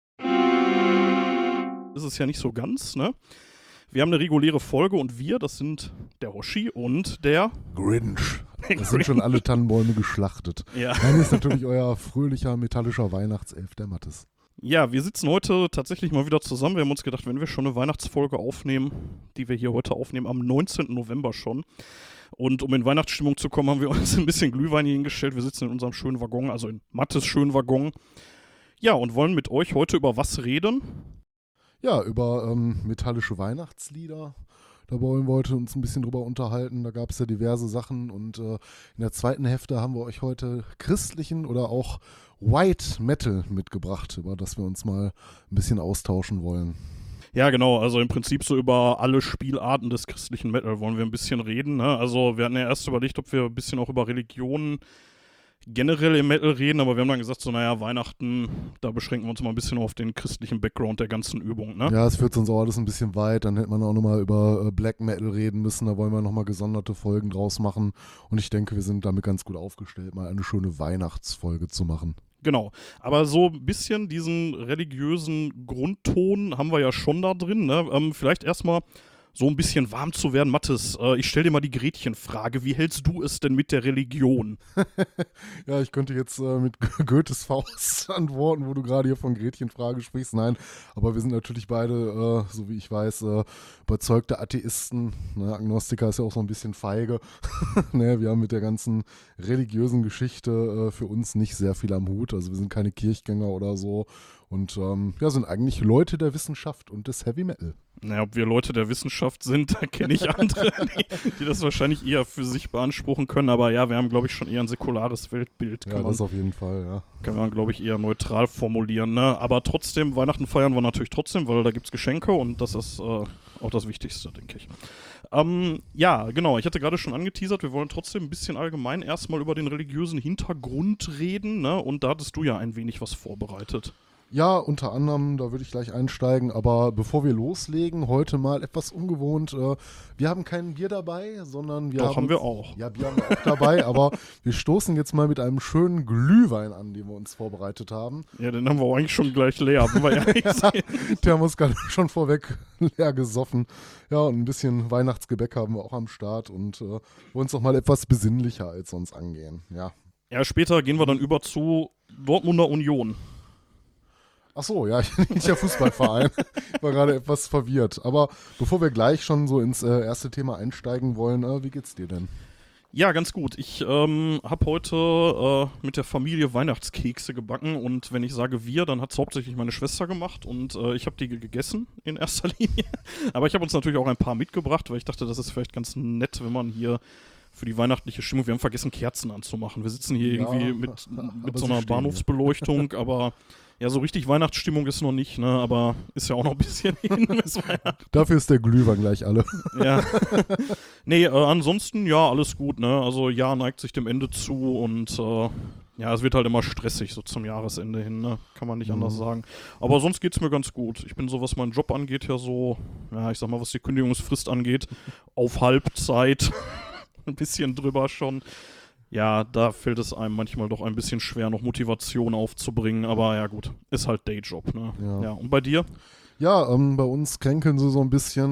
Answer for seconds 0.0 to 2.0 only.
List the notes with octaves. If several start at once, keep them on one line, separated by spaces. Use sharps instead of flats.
G3 B3 C4 F4 F#4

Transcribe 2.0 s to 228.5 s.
Ist es ja nicht so ganz, ne? Wir haben eine reguläre Folge und wir, das sind der Hoshi und der Grinch. Es sind schon alle Tannenbäume geschlachtet. Ja. Dann ist natürlich euer fröhlicher metallischer Weihnachtself, der Mattes. Ja, wir sitzen heute tatsächlich mal wieder zusammen. Wir haben uns gedacht, wenn wir schon eine Weihnachtsfolge aufnehmen, die wir hier heute aufnehmen, am 19. November schon. Und um in Weihnachtsstimmung zu kommen, haben wir uns ein bisschen Glühwein hier hingestellt. Wir sitzen in unserem schönen Waggon, also in Mattes schönen Waggon. Ja, und wollen mit euch heute über was reden? Ja, über ähm, metallische Weihnachtslieder. Da wollen wir heute uns ein bisschen drüber unterhalten. Da gab es ja diverse Sachen und äh, in der zweiten Hälfte haben wir euch heute christlichen oder auch White Metal mitgebracht, über das wir uns mal ein bisschen austauschen wollen. Ja, genau. Also im Prinzip so über alle Spielarten des christlichen Metal wollen wir ein bisschen reden. Ne? Also wir hatten ja erst überlegt, ob wir ein bisschen auch über Religionen generell im Metal reden, aber wir haben dann gesagt, so naja, Weihnachten, da beschränken wir uns mal ein bisschen auf den christlichen Background der ganzen Übung. Ne? Ja, es führt uns auch alles ein bisschen weit. Dann hätte man auch nochmal über äh, Black Metal reden müssen. Da wollen wir nochmal gesonderte Folgen draus machen. Und ich denke, wir sind damit ganz gut aufgestellt, mal eine schöne Weihnachtsfolge zu machen. Genau. Aber so ein bisschen diesen religiösen Grundton haben wir ja schon da drin. Ne? Ähm, vielleicht erstmal so ein bisschen warm zu werden. Mathis, äh, ich stelle dir mal die Gretchenfrage. Wie hältst du es denn mit der Religion? ja, ich könnte jetzt äh, mit Goethes Faust antworten, wo du gerade hier von Gretchenfrage sprichst. Nein, aber wir sind natürlich beide, äh, so wie ich weiß, äh, überzeugte Atheisten. Ne? Agnostiker ist ja auch so ein bisschen feige. ne? Wir haben mit der ganzen religiösen Geschichte äh, für uns nicht sehr viel am Hut. Also wir sind keine Kirchgänger oder so. Und ähm, ja, sind eigentlich Leute der Wissenschaft und des Heavy Metal. Naja, ob wir Leute der Wissenschaft sind, da kenne ich andere, die, die, das wahrscheinlich eher für sich beanspruchen können. Aber ja, wir haben, glaube ich, schon eher ein säkulares Weltbild. Kann ja, man, das auf jeden Fall, ja. Kann man, glaube ich, eher neutral formulieren. Ne? Aber trotzdem, Weihnachten feiern wir natürlich trotzdem, weil da gibt es Geschenke und das ist äh, auch das Wichtigste, denke ich. Ähm, ja, genau, ich hatte gerade schon angeteasert, wir wollen trotzdem ein bisschen allgemein erstmal über den religiösen Hintergrund reden. Ne? Und da hattest du ja ein wenig was vorbereitet. Ja, unter anderem, da würde ich gleich einsteigen. Aber bevor wir loslegen, heute mal etwas ungewohnt. Äh, wir haben kein Bier dabei, sondern wir Doch, haben. haben wir auch. Ja, Bier haben wir auch dabei, aber wir stoßen jetzt mal mit einem schönen Glühwein an, den wir uns vorbereitet haben. Ja, den haben wir auch eigentlich schon gleich leer, wenn wir ehrlich sind. Der haben wir uns gerade schon vorweg leer gesoffen. Ja, und ein bisschen Weihnachtsgebäck haben wir auch am Start und äh, wollen uns noch mal etwas besinnlicher als sonst angehen. Ja. Ja, später gehen wir dann über zu Dortmunder Union. Ach so, ja, ich bin ja Fußballverein. ich war gerade etwas verwirrt. Aber bevor wir gleich schon so ins äh, erste Thema einsteigen wollen, äh, wie geht's dir denn? Ja, ganz gut. Ich ähm, habe heute äh, mit der Familie Weihnachtskekse gebacken und wenn ich sage wir, dann hat es hauptsächlich meine Schwester gemacht und äh, ich habe die gegessen in erster Linie. Aber ich habe uns natürlich auch ein paar mitgebracht, weil ich dachte, das ist vielleicht ganz nett, wenn man hier für die weihnachtliche Stimmung. Wir haben vergessen, Kerzen anzumachen. Wir sitzen hier Ja, irgendwie mit, mit so einer. Bahnhofsbeleuchtung, aber ja, so richtig Weihnachtsstimmung ist noch nicht, ne? Aber ist ja auch noch ein bisschen hin bis Weihnachten. Dafür ist der Glühwein gleich alle. Ja. nee, äh, ansonsten, ja, alles gut, ne? Also Jahr neigt sich dem Ende zu und äh, ja, es wird halt immer stressig, so zum Jahresende hin, ne? Kann man nicht Mhm. anders sagen. Aber sonst geht's mir ganz gut. Ich bin so, was meinen Job angeht, ja so, ja, ich sag mal, was die Kündigungsfrist angeht, auf Halbzeit. ein bisschen drüber schon. Ja, da fällt es einem manchmal doch ein bisschen schwer, noch Motivation aufzubringen, aber ja gut, ist halt Dayjob, ne? Ja. ja und bei dir? Ja, ähm, bei uns kränkeln sie so ein bisschen.